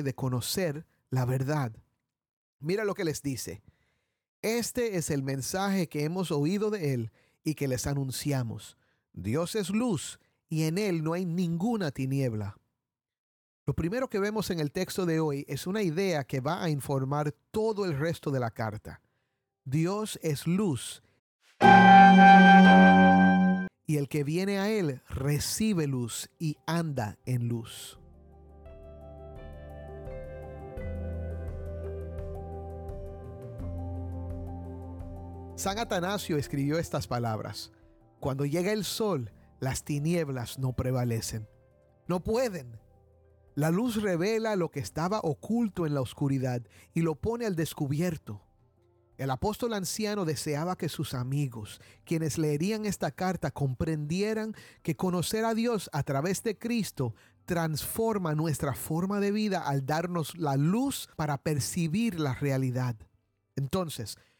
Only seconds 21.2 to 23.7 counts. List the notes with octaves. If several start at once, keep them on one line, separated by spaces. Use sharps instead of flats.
A#2 F#3 G4 G5
F#2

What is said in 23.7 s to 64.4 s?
y el que viene a Él recibe luz y anda en luz. San Atanasio escribió estas palabras. Cuando llega el sol, las tinieblas no prevalecen. No pueden. La luz revela lo que estaba oculto en la oscuridad y lo pone al descubierto. El apóstol anciano deseaba que sus amigos, quienes leerían esta carta, comprendieran que conocer a Dios a través de Cristo transforma nuestra forma de vida al darnos la luz para percibir la realidad. Entonces,